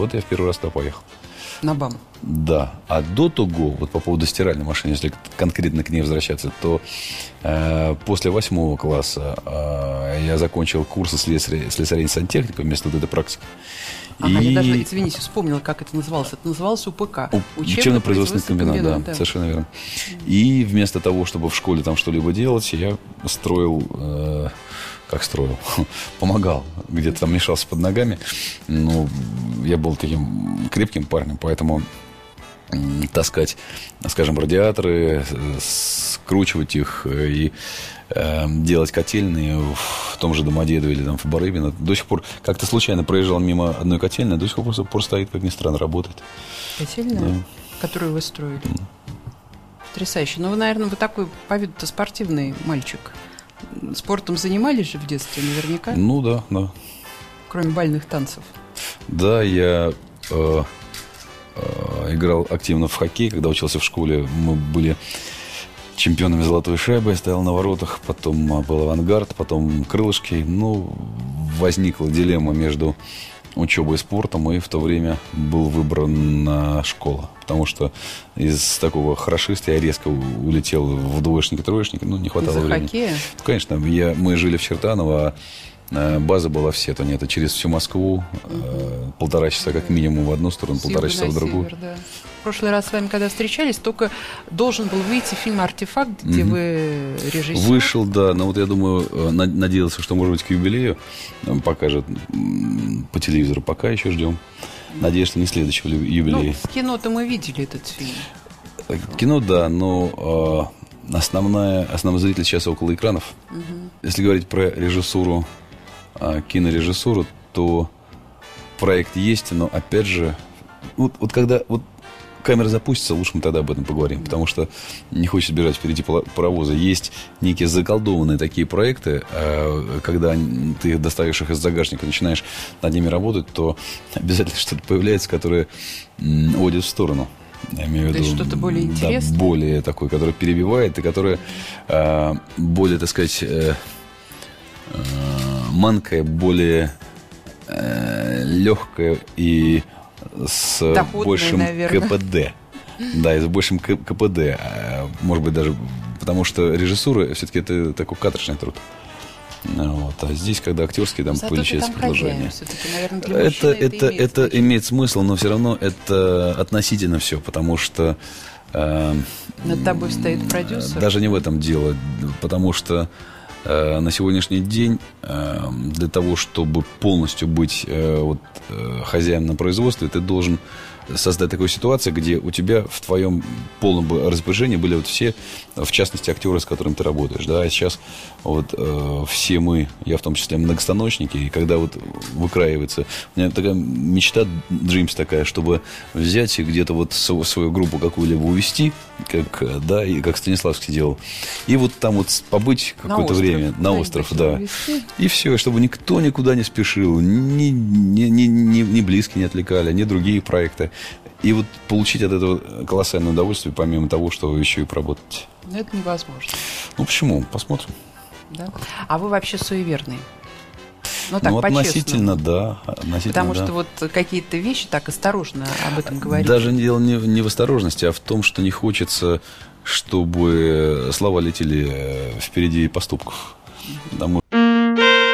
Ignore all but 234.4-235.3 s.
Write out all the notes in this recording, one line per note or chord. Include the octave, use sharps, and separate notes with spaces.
A#3
A#4 C5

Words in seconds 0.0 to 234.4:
Вот я в первый раз туда поехал. На БАМ? Да. А до того, вот по поводу стиральной машины, если конкретно к ней возвращаться, то э, после восьмого класса э, я закончил курсы слесарей, слесарей сантехника вместо вот этой практики. Ага, и... я даже, извините, вспомнила, как это называлось. Это называлось УПК. Учебно-производственный комбинат, комбинат, да, да, совершенно верно. И вместо того, чтобы в школе там что-либо делать, я строил... Э, как строил, помогал, где-то там мешался под ногами. Ну, я был таким крепким парнем, поэтому таскать, скажем, радиаторы, скручивать их и э, делать котельные том же Домодедово или там в Барыбино. До сих пор как-то случайно проезжал мимо одной котельной, до сих пор просто стоит, как ни странно, работает. Котельная, да. которую вы строили? Mm. Потрясающе. Ну, вы, наверное, вы такой по виду-то спортивный мальчик. Спортом занимались же в детстве наверняка? Ну да, да. Кроме бальных танцев? Да, я э, э, играл активно в хоккей, когда учился в школе. Мы были чемпионами золотой шайбы, стоял на воротах, потом э, был авангард, потом крылышки. Ну, возникла дилемма между учебой и спортом, и в то время был выбран на школа. Потому что из такого хорошиста я резко улетел в двоечники-троечники, ну, не хватало Из-за времени. хоккея? Конечно, я, мы жили в Чертаново, а база была в Сетоне. Это через всю Москву. Угу. Полтора часа как минимум в одну сторону, с полтора часа в другую. Север, да. В прошлый раз с вами, когда встречались, только должен был выйти фильм «Артефакт», где угу. вы режиссер. Вышел, да. Но вот я думаю, э, надеялся, что, может быть, к юбилею покажет по телевизору. Пока еще ждем. Надеюсь, что не следующего юбилея. Ну, кино-то мы видели этот фильм. Кино, да, но основная, основной зритель сейчас около экранов. Угу. Если говорить про режиссуру кинорежиссуру, то проект есть, но опять же, вот, вот когда вот камера запустится, лучше мы тогда об этом поговорим, потому что не хочется бежать впереди паровоза. Есть некие заколдованные такие проекты, э, когда ты достаешь их из загашника, начинаешь над ними работать, то обязательно что-то появляется, которое уводит в сторону. Я имею в виду, что-то более интересное? Да, более такое, которое перебивает и которое э, более, так сказать, э, э, манкое, более э, легкое и с Доходное, большим наверное. КПД. Да, и с большим КПД. А, может быть, даже потому что режиссура все-таки это такой каторжный труд. Вот. А здесь, когда актерские там Зато получается предложение. Наверное, это, это, это, это имеет смысл, но все равно это относительно все, потому что э, над тобой стоит продюсер. Даже не в этом дело, потому что э, на сегодняшний день э, для того, чтобы полностью быть э, вот, э, хозяином на производстве, ты должен создать такую ситуацию, где у тебя в твоем полном распоряжении были вот все, в частности, актеры, с которыми ты работаешь. Да? А сейчас вот э, все мы, я в том числе, многостаночники, и когда вот выкраивается, у меня такая мечта, dreams такая, чтобы взять и где-то вот свою группу какую-либо увести, как, да, и как Станиславский делал, и вот там вот побыть какое-то время на остров, да, увезти. и все, чтобы никто никуда не спешил, ни, ни, ни, ни, ни близкие не отвлекали, ни другие проекты. И вот получить от этого колоссальное удовольствие, помимо того, что вы еще и поработаете. Но это невозможно. Ну почему? Посмотрим. Да? А вы вообще суеверный? Ну, так, ну, относительно, да. Относительно, Потому да. что вот какие-то вещи так осторожно об этом говорить. Даже дело не, не в осторожности, а в том, что не хочется, чтобы слова летели э, впереди поступков. Потому